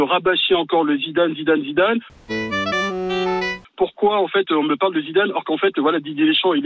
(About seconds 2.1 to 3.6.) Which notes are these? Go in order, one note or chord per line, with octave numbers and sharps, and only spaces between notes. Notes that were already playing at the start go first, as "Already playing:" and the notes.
A2 B4
G2 D5
E5
F#3 D5
G3
F#3
G4
A4
B4